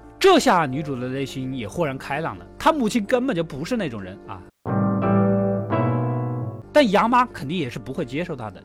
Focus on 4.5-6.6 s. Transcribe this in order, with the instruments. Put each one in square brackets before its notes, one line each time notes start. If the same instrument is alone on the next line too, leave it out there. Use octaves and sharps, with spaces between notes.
[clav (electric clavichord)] A1 C3 D#3 G3
A1 E3 G3 D5 E5
G#2 B2 A#3 E4 C#5 E5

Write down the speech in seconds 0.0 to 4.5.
这下女主的内心也豁然开朗了，他母亲根本就不是那种人啊！